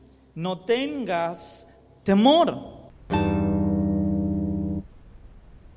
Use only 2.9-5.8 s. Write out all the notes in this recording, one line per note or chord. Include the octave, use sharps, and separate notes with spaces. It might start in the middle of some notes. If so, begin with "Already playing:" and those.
E2 G2 G3 D#4 A5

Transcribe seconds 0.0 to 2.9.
no tengas temor,